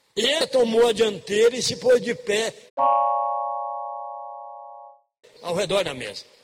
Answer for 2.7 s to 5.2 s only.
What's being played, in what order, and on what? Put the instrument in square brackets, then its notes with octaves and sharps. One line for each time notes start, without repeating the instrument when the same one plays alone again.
[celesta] C#5 D5 F5 G#5 A#5 C#6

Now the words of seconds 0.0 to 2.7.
Ele tomou a dianteira e se pôs de pé